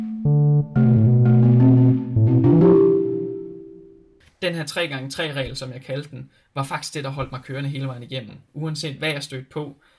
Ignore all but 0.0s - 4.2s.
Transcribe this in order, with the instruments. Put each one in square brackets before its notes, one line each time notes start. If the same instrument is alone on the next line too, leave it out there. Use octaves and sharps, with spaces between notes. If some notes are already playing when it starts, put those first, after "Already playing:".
Already playing: [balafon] A3
[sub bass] D3
[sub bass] C3 [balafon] A3
[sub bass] B2
A2
B2
[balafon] A3
B3
C4
C4
[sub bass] A2
[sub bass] B2 [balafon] C4 E4
[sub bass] C3 [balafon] D4 F4
[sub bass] E3
[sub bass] F3 [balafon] E4 G4